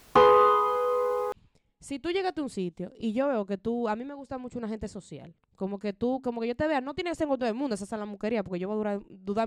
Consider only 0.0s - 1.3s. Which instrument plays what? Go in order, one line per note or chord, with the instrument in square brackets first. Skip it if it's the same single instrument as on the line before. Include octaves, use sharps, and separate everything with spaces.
[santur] G#4 B4 C6 D#6